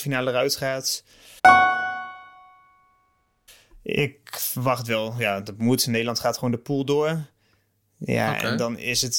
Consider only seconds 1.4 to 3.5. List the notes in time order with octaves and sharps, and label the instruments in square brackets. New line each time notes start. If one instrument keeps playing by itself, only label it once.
[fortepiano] F#5 C#6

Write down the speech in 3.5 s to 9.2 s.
Ik verwacht wel, ja, dat moet. Nederland gaat gewoon de pool door. Ja, en dan is het